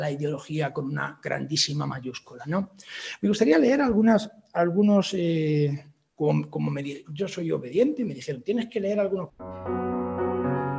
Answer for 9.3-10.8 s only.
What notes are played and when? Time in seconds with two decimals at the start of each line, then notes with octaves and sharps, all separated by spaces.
9.39 F#2
9.66 F#3 B3 F#4
9.91 F#2
10.18 F#3 B3 F#4
10.44 C#3